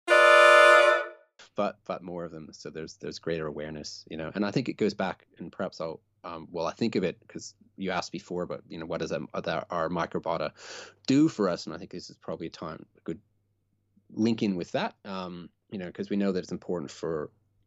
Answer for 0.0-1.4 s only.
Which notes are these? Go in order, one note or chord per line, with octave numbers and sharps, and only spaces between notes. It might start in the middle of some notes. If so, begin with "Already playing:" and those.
F4 A4 B4 D5 D#5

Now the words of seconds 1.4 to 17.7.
but but more of them so there's there's greater awareness you know and i think it goes back and perhaps i'll um, well, I think of it because you asked before, but you know, what does our, our microbiota do for us? And I think this is probably a time a good link in with that. Um, you know, because we know that it's important for